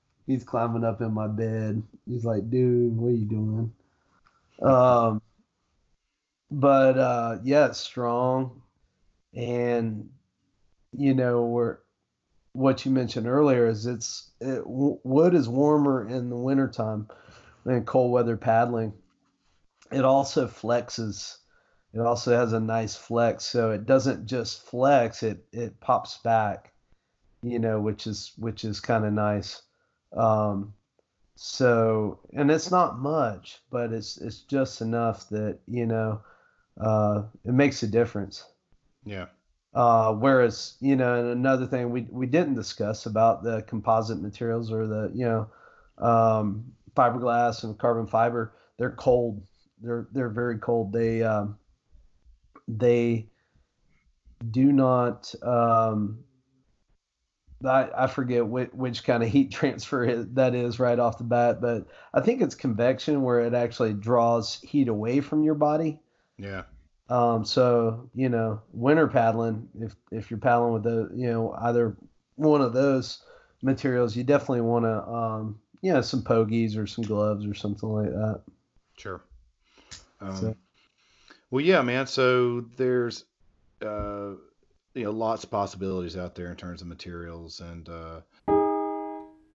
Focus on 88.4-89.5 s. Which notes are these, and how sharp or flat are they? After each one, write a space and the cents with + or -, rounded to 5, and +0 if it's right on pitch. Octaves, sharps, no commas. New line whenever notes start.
D#4 +20 G#4 -35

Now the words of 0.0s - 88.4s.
he's climbing up in my bed. He's like, dude, what are you doing? Um, but uh, yeah, strong, and you know we're what you mentioned earlier is it's it, wood is warmer in the wintertime than cold weather paddling. It also flexes. It also has a nice flex, so it doesn't just flex; it it pops back, you know, which is which is kind of nice. Um, so, and it's not much, but it's it's just enough that you know uh, it makes a difference. Yeah. Uh, whereas, you know, and another thing we we didn't discuss about the composite materials or the you know um, fiberglass and carbon fiber, they're cold. They're they're very cold. They um, they do not. Um, I, I forget which, which kind of heat transfer that is right off the bat, but I think it's convection where it actually draws heat away from your body. Yeah. Um, so you know, winter paddling, if if you're paddling with the you know either one of those materials, you definitely want to um, you know some pogies or some gloves or something like that. Sure. Um, so. Well, yeah, man. So there's uh, you know lots of possibilities out there in terms of materials, and uh,